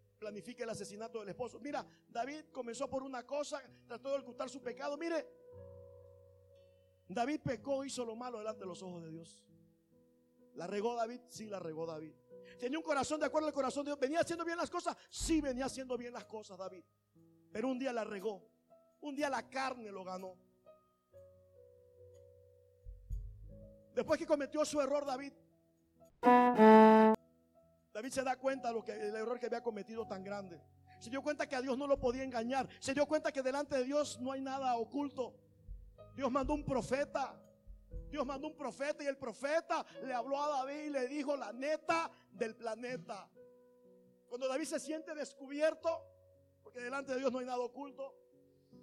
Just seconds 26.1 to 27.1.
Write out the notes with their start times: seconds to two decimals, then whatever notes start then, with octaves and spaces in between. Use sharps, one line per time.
26.24 B3
26.57 A3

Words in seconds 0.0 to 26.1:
planifica el asesinato del esposo. Mira, David comenzó por una cosa, trató de ocultar su pecado. Mire, David pecó, hizo lo malo delante de los ojos de Dios. ¿La regó David? Sí, la regó David. ¿Tenía un corazón de acuerdo al corazón de Dios? ¿Venía haciendo bien las cosas? Sí, venía haciendo bien las cosas David. Pero un día la regó. Un día la carne lo ganó. Después que cometió su error David,